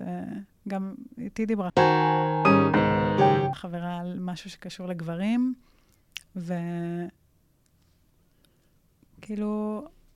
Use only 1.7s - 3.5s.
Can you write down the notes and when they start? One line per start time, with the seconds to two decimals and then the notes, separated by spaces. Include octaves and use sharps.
1.77 D#3 F#4 C5 G#5 A5
2.45 G#2 G3 C#4 D#6 D#7
2.74 C2 G#2 C#3 B3
3.17 F#2 C#3 G4 C#5 G5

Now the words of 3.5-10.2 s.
חברה על משהו שקשור לגברים, וכאילו,